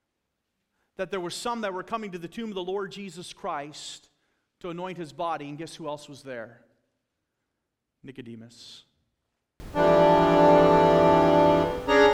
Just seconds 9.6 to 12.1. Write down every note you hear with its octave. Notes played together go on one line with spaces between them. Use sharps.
F2 E3 G3 D4
C#4 D4 G#4 A#5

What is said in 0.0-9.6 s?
that there were some that were coming to the tomb of the Lord Jesus Christ to anoint his body, and guess who else was there? Nicodemus.